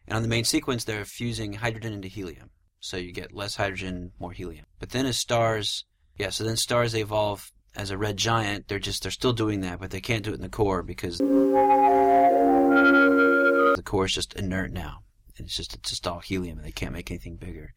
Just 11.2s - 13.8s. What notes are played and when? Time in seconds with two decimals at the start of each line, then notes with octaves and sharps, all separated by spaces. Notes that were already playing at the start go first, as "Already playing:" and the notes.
Already playing: C#4 G4 C5
11.53 G#5
11.69 G#5
11.83 F5
12.26 C#4 F4 A#4 C#5 F5
12.48 G5
12.70 F6
13.57 D#6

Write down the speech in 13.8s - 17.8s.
the core is just inert now. It's just it's just all helium, and they can't make anything bigger.